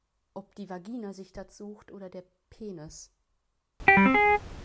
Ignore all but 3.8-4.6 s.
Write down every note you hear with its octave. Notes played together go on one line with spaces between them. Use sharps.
G4
G3
C4
G#4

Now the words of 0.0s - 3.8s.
ob die Vagina sich das sucht oder der Penis.